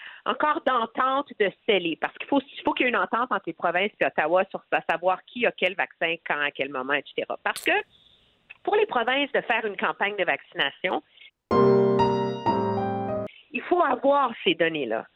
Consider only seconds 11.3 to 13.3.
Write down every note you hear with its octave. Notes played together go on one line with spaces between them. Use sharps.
C3 G3 A#3 C6
A#5
A2 G3 C4 A#5
G5
D#5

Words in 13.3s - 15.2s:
il faut avoir ces données-là.